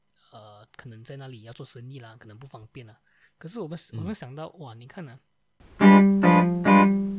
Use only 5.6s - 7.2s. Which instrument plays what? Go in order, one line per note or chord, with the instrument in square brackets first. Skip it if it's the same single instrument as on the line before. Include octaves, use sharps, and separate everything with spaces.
[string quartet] G3 [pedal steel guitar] G#3 D4 F4 B4
[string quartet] F3 [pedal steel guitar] G#3 D4 F4 B4
[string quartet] G3 [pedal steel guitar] G#3 D4 F4 B4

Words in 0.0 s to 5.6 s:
呃，可能在那里要做生意啦，可能不方便了。可是我们我们想到哇，你看呢，